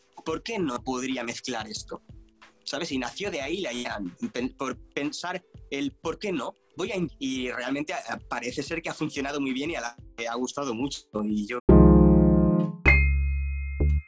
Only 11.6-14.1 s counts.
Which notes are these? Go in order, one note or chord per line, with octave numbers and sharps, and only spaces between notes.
C2 D#3 F3 G#3
C#2 C7 D#7
D2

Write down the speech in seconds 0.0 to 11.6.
¿por qué no podría mezclar esto? ¿Sabes? Y nació de ahí la idea, por pensar el por qué no. Voy a y realmente parece ser que ha funcionado muy bien y a la ha gustado mucho y yo